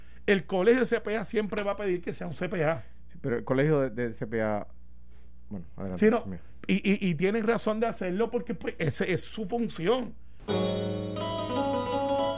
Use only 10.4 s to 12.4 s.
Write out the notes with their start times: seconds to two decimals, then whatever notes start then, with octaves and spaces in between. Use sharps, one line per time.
10.48 G#2 D#3 F#3 F#4
11.16 D#4
11.21 E4
11.38 D#4
11.50 B3
11.56 C#4
11.74 B3
11.86 B3
11.92 C#4
12.09 C#4
12.19 E4